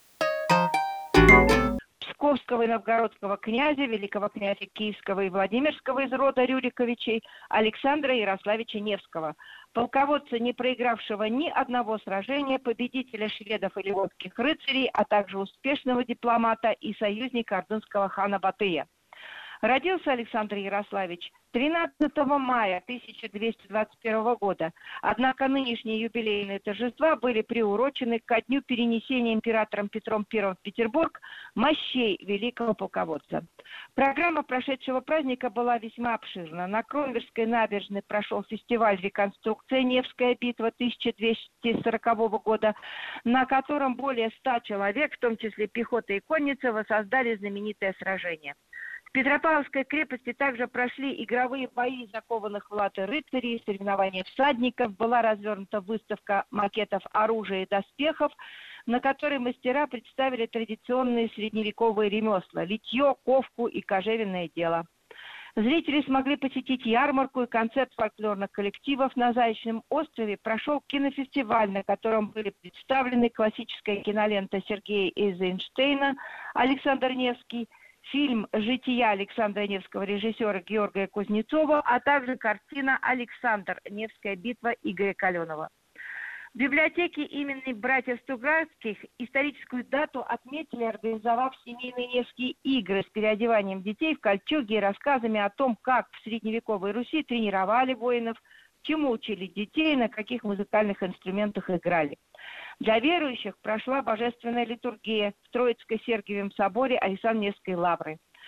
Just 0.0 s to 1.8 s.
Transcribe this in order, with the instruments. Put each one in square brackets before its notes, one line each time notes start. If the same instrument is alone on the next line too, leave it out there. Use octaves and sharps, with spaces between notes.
[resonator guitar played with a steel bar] C#5 [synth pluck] D#5
[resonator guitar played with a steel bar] F3 C5 [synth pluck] A#5
[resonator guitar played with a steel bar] G5
[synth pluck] A1 G4 [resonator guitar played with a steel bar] E3 D4 F#4
[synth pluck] G#3 B3 C#5 [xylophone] C7
[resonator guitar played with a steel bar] C3 E3 A4